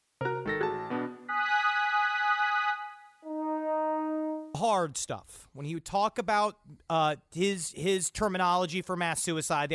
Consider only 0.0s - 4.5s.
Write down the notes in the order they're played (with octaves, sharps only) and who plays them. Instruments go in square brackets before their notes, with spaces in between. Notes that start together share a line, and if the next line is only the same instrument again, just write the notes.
[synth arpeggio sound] C3 F#4 [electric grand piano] A#4 A#5
[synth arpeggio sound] G#1 [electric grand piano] D#3 A4 A#6
[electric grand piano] A1 A5 [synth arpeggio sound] F#4 G#4
[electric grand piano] B2 B3 D4
[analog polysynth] G#5 D#6 F#6 B6
[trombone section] D#4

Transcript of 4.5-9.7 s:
hard stuff, when he would talk about uh, his his terminology for mass suicide, the